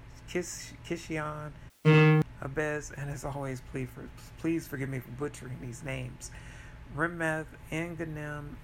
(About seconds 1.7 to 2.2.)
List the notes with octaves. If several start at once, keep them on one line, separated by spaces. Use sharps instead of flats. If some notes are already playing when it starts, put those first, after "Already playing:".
D#3